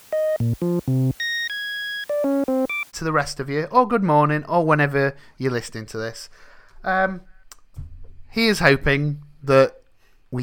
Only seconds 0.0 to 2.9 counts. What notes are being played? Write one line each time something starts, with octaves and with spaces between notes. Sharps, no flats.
D#5
A#2
F3
C3
A#6
G#6
D5
C#4
C4
D6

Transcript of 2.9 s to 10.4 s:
to the rest of you, or good morning, or whenever you're listening to this. Um, he is hoping that we